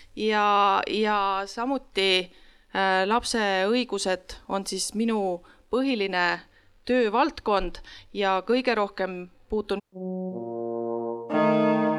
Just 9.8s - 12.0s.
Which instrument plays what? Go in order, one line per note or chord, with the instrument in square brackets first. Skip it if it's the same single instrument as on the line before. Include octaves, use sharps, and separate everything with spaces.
[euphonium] F#3
A#2
[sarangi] D#3 [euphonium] A3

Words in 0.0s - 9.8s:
ja, ja samuti äh, lapse õigused on siis minu põhiline töövaldkond ja kõige rohkem puutun